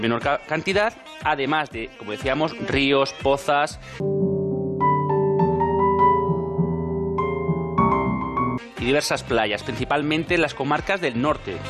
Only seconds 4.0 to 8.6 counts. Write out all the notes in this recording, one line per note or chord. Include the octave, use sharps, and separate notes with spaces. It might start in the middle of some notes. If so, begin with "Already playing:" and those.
Already playing: F#2 D3 G3 C4
F#2
C4
D3 B5
G3 A5
E2 A5
A#5
G3
B5
C#3 B5
E3
E2
G3
C#3 C6
E3
C2 C#6
C6
C2
C6
B2 C#6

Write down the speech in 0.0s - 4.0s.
menor cantidad, además de, como decíamos, ríos, pozas